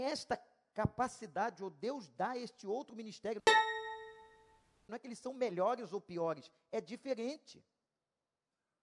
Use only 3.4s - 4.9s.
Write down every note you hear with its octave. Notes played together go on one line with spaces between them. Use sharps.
A4 A#6